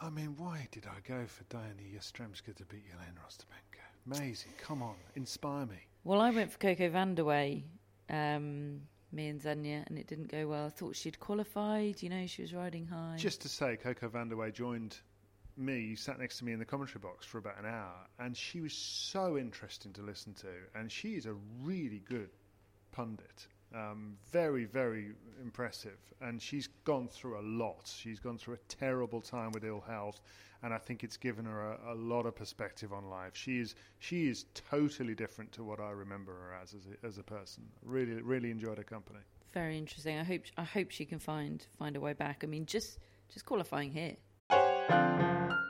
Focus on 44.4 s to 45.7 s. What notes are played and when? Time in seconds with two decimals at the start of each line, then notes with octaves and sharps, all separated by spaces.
44.50 G4 C5 C#5 F#5 G#5
44.89 D3 F3 C4 F4 F5 F#6
45.17 F#1 F3
45.50 F6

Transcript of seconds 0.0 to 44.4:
I mean, why did I go for Diana Yastremska to beat Jelena Ostapenko? Maisie, come on, inspire me. Well, I went for Coco Vandeweghe, um, me and Zanya, and it didn't go well. I thought she'd qualified. You know, she was riding high. Just to say, Coco Vandeweghe joined me, sat next to me in the commentary box for about an hour, and she was so interesting to listen to. And she is a really good pundit. Um, very, very impressive. And she's gone through a lot. She's gone through a terrible time with ill health, and I think it's given her a, a lot of perspective on life. She is she is totally different to what I remember her as as a, as a person. Really, really enjoyed her company. Very interesting. I hope I hope she can find find a way back. I mean, just just qualifying here